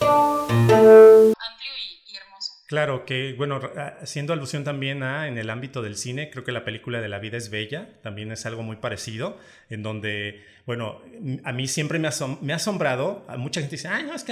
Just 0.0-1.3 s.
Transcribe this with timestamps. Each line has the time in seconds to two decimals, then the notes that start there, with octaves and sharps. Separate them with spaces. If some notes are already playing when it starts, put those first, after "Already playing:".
0.01 D4
0.49 A#2
0.69 A3